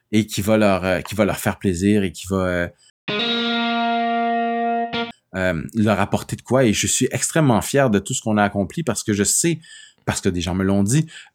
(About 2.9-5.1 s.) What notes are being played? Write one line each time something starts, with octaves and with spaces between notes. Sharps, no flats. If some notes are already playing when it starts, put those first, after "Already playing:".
G#3
A#3
A#3